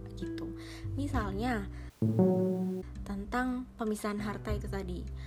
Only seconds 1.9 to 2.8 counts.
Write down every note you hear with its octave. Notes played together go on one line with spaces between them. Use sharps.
A2
A#2
F#3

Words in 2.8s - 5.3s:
tentang pemisahan harta itu tadi